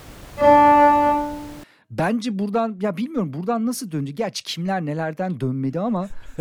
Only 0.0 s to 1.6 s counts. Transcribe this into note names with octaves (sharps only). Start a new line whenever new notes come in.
D4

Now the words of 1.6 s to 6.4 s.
bence buradan ya bilmiyorum buradan nasıl döndü. Gerçi kimler nelerden dönmedi ama